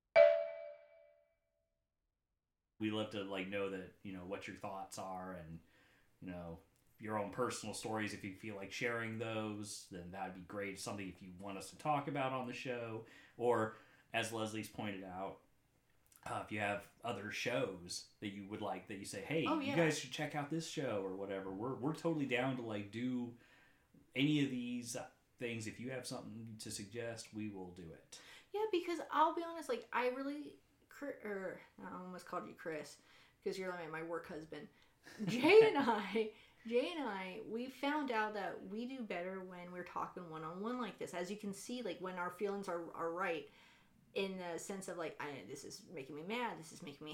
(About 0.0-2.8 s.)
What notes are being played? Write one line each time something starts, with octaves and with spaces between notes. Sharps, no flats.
D5 E5